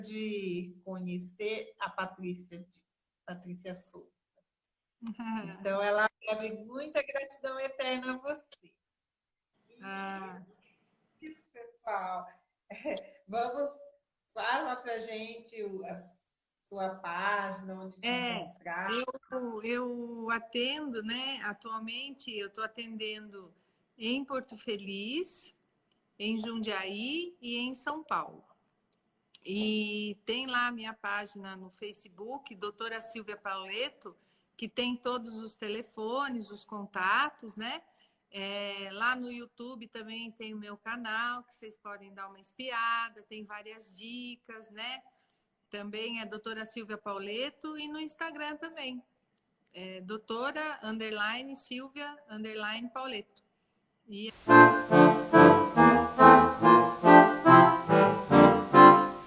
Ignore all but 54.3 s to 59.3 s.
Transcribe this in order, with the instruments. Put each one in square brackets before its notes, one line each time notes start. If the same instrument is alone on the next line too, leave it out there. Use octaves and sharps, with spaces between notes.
[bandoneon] A#2 A3 D4 F4 C5
D3 F3 A3
G2 D3 F3 A3 E4
E2 E3 A#3
E2 E3 A3 C4
A2 E3 A#3 F4
F3 A3 D4 G4
C3 F3 C4 E4
A2 E3 G3
F2 D3 G3 A#3
D3 G3 C4 F4